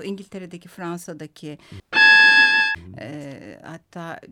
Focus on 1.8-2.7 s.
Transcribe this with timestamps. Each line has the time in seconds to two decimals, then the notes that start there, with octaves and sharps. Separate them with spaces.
1.94 A5 G#6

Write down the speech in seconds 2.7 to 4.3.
e, hatta